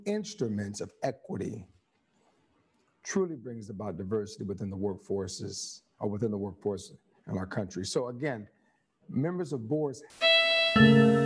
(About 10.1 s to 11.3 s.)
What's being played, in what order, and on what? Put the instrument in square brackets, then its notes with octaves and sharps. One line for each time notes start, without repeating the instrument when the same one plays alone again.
[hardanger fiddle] E5
[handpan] C#3 A#3 [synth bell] A3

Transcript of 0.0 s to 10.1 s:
instruments of equity, truly brings about diversity within the workforces or within the workforce in our country. So again, members of boards